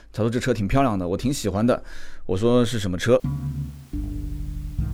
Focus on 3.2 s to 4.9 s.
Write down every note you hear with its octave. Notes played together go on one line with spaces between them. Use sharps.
D2 C#3 B3
D1 G1 D4
B1 G#2 D#3